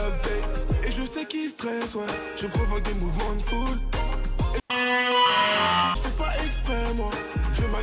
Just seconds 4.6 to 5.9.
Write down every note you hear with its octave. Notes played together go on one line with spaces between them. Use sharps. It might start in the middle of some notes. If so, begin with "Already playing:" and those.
B3
B4
F#3 G#3
F2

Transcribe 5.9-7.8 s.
je fais pas exprès, moi. Je m'a